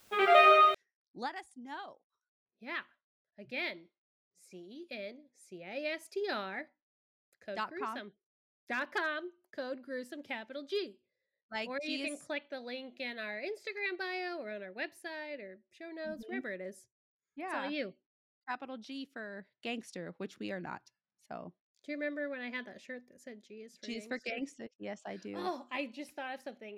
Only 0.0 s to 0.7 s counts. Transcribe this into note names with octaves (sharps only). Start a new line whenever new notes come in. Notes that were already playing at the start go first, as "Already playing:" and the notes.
G#4
G4
F5
D#5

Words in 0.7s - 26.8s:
let us know. Yeah. Again, C N C A S T R code dot gruesome. Com. Dot com code gruesome capital G. Like or G you can click the link in our Instagram bio or on our website or show notes, mm-hmm. wherever it is. Yeah. It's all you. Capital G for gangster, which we are not. So do you remember when I had that shirt that said G is for G is for gangster? Yes, I do. Oh, I just thought of something.